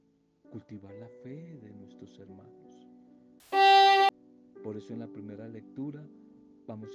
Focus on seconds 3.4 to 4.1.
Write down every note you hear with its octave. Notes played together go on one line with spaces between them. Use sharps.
G4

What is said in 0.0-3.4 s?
cultivar la fe de nuestros hermanos.